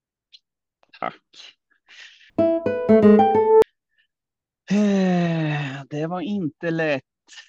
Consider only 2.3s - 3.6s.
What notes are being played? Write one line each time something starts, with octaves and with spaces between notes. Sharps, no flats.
E4
B4
A3
G#3
G5
A4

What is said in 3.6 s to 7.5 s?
Eh, Det var inte lätt.